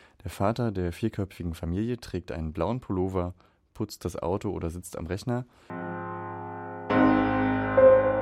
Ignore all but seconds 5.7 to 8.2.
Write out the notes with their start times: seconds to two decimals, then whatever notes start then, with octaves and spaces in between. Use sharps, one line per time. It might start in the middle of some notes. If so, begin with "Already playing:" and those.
Already playing: G#2 F3 C4
6.90 G#1 G#2 G#3 C4
7.77 C5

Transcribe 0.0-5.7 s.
Der Vater der vierköpfigen Familie trägt einen blauen Pullover, putzt das Auto oder sitzt am Rechner,